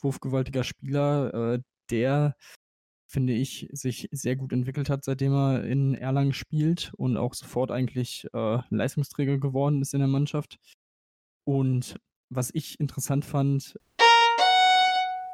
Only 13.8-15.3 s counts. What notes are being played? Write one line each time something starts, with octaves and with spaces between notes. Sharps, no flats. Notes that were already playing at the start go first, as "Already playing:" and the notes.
A#4
F#5